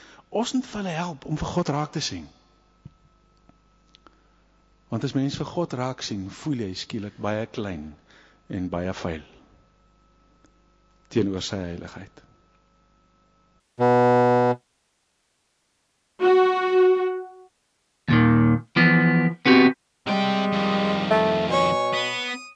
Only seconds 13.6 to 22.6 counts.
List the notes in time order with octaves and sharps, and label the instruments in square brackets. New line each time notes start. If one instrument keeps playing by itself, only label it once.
[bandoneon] B2
[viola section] F#4
[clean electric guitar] D#2 A#2 D#3
E3 F3 B3
B3 C4 F#4 G4
[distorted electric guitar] C3 G5 [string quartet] G3 [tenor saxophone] G#3
[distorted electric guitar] F2 D#3
[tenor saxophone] A3
[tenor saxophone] B2 [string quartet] C#5 G#5
[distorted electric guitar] B3 [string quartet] D#6